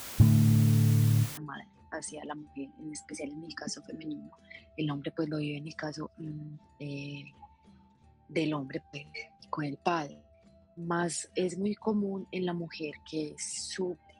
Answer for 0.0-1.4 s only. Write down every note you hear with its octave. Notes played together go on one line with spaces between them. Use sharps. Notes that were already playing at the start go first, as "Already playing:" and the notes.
A2 D3 A3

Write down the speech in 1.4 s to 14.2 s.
madre hacia la mujer, en especial en el caso femenino. El hombre pues lo vive en el caso mm, del hombre pues, con el padre más es muy común en la mujer que su,